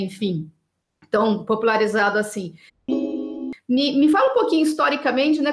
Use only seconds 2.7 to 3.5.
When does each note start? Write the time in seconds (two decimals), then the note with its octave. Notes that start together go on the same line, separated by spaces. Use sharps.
2.88 C4 D#4 E4 G4 G#4 C#5